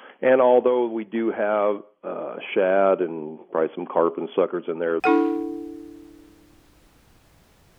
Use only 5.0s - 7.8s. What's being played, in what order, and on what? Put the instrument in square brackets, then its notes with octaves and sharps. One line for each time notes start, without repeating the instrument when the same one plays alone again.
[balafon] D4 E4 A4 F#5